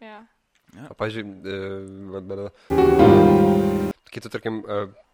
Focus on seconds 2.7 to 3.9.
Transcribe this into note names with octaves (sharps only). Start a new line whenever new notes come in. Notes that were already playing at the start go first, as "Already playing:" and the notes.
Already playing: D#2 C#3 E3 G4 G#4
F#4
G#2 D#3 G3 F4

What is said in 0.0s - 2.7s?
Yeah. O, pažiūrėjau,